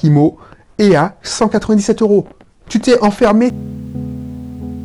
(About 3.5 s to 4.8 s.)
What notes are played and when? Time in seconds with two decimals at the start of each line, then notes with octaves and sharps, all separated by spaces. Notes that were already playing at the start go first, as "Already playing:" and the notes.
Already playing: E2 C#3 G#3 B3
3.94 E2 C#3 G#3 B3
4.58 E2 C#3 G#3 B3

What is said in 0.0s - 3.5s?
IMO, est à 197 euros? Tu t'es enfermé